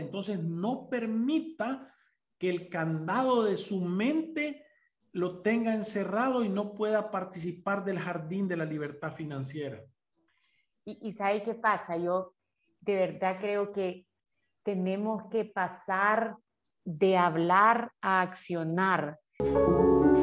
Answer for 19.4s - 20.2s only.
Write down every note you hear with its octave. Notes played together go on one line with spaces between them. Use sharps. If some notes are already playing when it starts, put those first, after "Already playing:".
Already playing: C#2 G#4 B4
A4 C#5
C#3 F3
F#4 A4
D4 F#4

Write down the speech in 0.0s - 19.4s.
Entonces, no permita que el candado de su mente lo tenga encerrado y no pueda participar del jardín de la libertad financiera. Y, y ¿sabe qué pasa? Yo de verdad creo que tenemos que pasar de hablar a accionar.